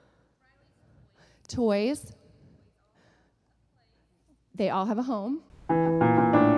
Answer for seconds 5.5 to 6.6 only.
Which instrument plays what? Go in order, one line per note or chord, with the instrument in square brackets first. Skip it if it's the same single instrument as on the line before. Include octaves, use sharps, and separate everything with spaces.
[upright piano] E3
E3
A#2
A#2
A2 D4